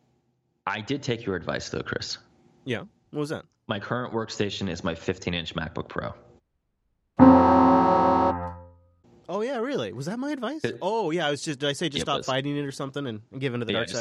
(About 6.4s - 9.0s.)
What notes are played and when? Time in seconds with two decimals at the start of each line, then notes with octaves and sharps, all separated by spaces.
7.19 F2 A2 F#3 C4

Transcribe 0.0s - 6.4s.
I did take your advice though, Chris. Yeah. What was that? My current workstation is my 15 inch MacBook Pro.